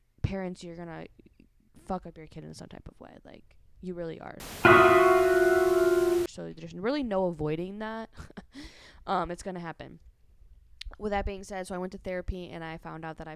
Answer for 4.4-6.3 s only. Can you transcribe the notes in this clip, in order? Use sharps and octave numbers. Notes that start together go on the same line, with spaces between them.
F4 F#4 E5 C#6 D#6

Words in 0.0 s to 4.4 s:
parents, you're gonna fuck up your kid in some type of way. Like you really are.